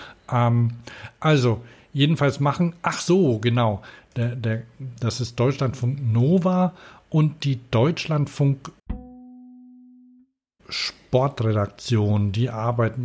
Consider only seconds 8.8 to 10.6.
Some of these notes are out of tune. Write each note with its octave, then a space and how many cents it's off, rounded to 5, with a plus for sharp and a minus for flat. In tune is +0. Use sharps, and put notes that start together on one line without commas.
B3 +20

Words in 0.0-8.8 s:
Ähm, also jedenfalls machen. Ach so, genau. Der, der, das ist Deutschlandfunk Nova und die Deutschlandfunk